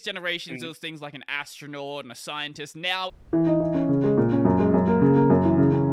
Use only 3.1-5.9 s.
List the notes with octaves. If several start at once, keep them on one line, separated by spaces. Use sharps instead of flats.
E3
D#4
E3
C#4
C#3
G#3
A#2
C#4
F#2
G#3
F#2
A#3
C#3
A#3
F#2
E3
C#3
C#4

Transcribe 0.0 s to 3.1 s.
generations, Mm. it was things like an astronaut and a scientist. Now